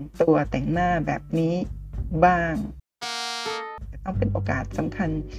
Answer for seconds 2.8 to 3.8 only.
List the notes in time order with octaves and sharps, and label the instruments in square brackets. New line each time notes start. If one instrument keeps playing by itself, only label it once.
[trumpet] A#3 [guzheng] F#5
[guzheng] A4 D#5